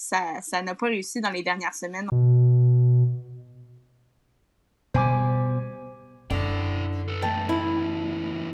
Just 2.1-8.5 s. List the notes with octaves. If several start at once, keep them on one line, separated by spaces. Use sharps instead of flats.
B2
B2 G3 C5 G#5 D6
F#2 D3 C#4 E4 G5
A4 B4
E2 A3 G5 A5
E4